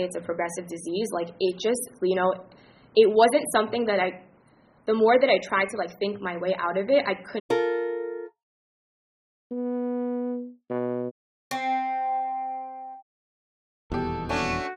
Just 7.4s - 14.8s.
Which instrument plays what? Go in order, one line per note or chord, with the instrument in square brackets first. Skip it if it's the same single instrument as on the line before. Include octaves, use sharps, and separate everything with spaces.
[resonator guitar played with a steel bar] F4 A4 A#4
[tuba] B3
B2
[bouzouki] C4
[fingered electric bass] D#1 E2 [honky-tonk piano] B2 G4 [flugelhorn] A4
[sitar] A3 C#4 D4 [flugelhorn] F#4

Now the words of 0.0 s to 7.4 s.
it's a progressive disease, like it just, you know, it wasn't something that I the more that I tried to like think my way out of it, I could